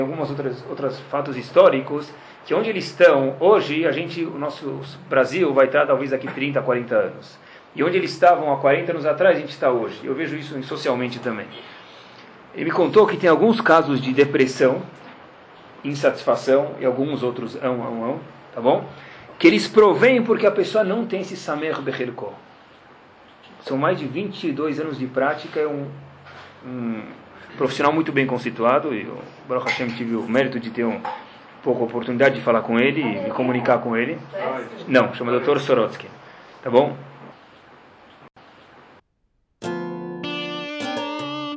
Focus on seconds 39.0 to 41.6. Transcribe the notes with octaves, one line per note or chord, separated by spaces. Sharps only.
D2 F3 B3
D4
B3 C#4 G5
C#5 A#5
C#3